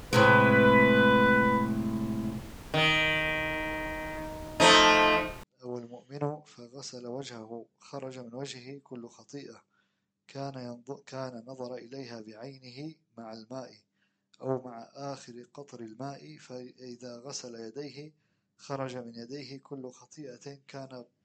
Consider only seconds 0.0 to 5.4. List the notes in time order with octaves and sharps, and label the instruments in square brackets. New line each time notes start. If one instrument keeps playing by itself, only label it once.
[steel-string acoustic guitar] A2 C3 G#3 [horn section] B4
[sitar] D#3
F3 A3 D#4